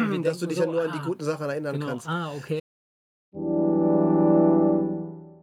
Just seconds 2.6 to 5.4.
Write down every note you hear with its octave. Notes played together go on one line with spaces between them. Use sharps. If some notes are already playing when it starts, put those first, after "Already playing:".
E2 E3 F#3 G3 D4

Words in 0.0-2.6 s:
Dass du dich so, ja nur an die ah, guten Sachen erinnern genau, kannst. ah, okay.